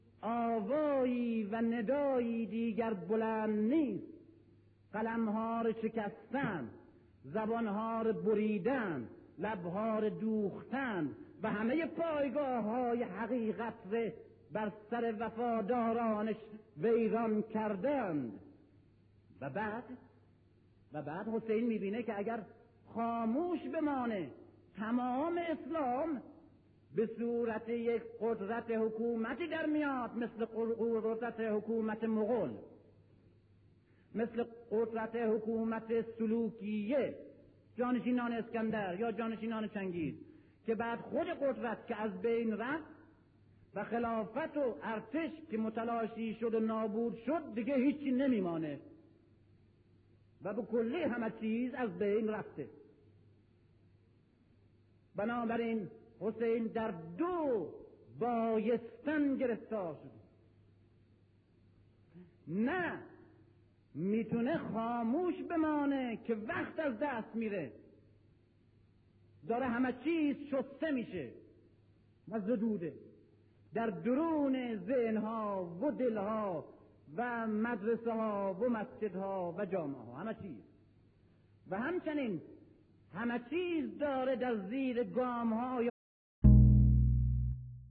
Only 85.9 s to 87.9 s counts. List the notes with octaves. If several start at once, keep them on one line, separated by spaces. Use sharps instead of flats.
B1 G#3